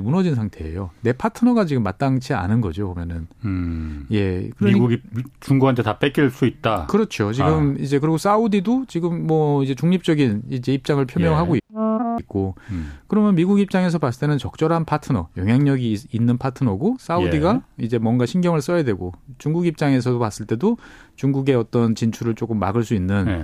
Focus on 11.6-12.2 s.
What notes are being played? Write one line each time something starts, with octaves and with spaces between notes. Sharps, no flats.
A3
B3
A#3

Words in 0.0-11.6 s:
무너진 상태예요. 내 파트너가 지금 마땅치 않은 거죠 보면은. 음. 예. 그러니, 미국이 중국한테 다 뺏길 수 있다. 그렇죠. 지금 아. 이제 그리고 사우디도 지금 뭐 이제 중립적인 이제 입장을 표명하고 예.